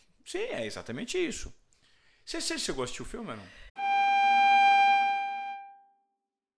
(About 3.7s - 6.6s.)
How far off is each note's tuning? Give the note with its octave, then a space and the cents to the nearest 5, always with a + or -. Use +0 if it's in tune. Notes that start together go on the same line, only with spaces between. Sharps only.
G5 +25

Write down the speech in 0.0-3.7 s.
Sim, é exatamente isso. Você, você chegou a assistir o filme ou não?